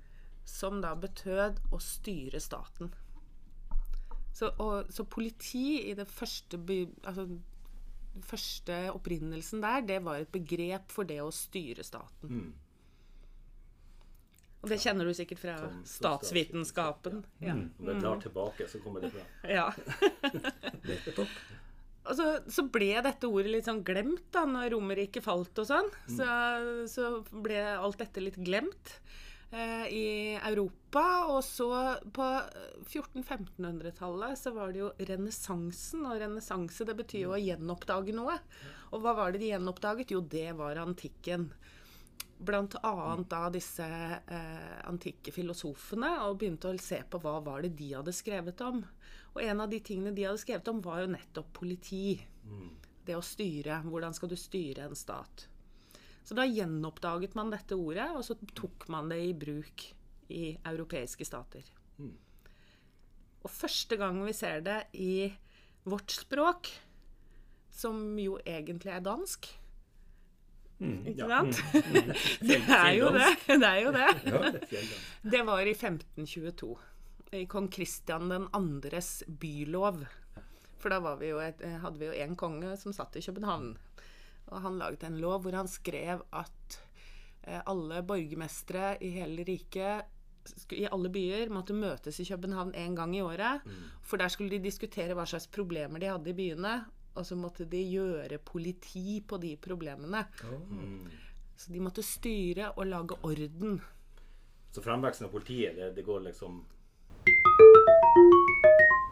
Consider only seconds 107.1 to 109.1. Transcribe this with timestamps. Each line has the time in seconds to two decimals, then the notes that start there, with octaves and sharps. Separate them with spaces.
107.27 C7
107.45 D#6
107.59 A4
107.75 E6
107.87 E5
108.03 A#5
108.16 F4
108.32 C#6
108.48 C#7
108.64 D#5
108.79 A#6
108.91 C6